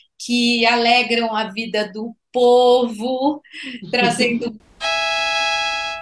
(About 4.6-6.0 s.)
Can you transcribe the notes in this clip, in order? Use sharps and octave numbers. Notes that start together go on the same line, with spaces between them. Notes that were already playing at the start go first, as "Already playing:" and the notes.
E5 G#5